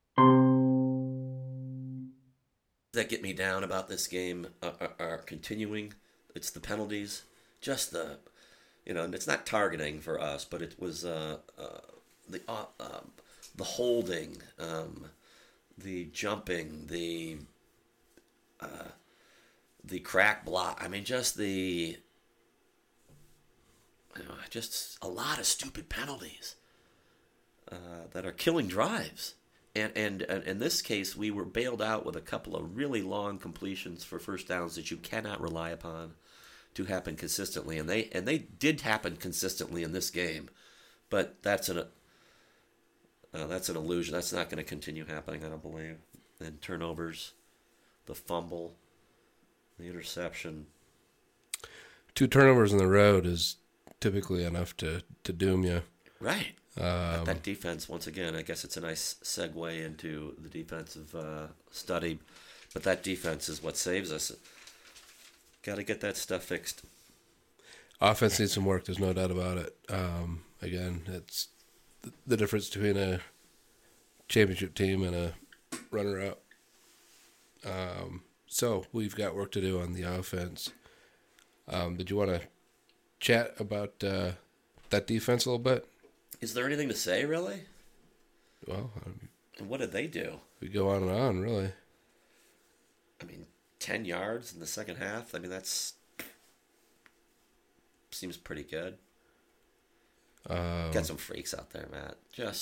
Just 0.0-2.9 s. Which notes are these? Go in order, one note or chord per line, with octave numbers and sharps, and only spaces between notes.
C3 C6